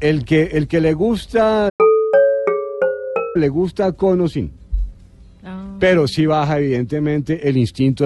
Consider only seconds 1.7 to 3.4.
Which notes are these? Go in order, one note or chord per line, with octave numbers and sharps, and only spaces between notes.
A4
C#5
G#4
C5
A#4